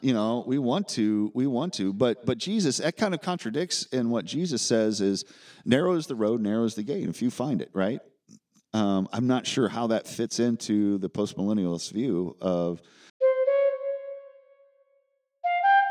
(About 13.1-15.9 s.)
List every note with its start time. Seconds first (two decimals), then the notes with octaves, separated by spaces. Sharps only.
13.20 C5
13.45 C#5
15.43 F5
15.62 G5